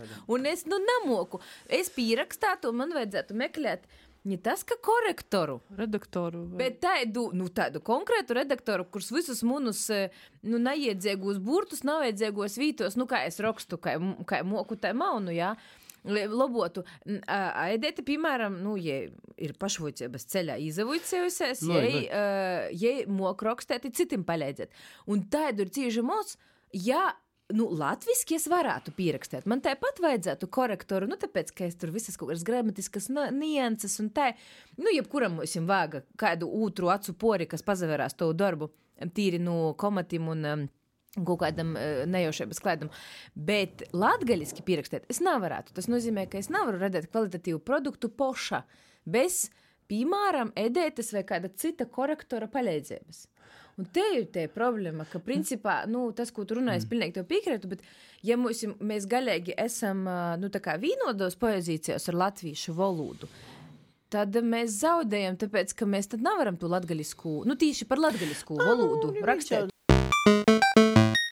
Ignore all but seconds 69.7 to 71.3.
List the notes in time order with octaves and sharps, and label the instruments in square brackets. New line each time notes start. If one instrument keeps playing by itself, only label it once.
[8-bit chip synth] C2
D6
G#3
A3
G5
A3
A2
A#6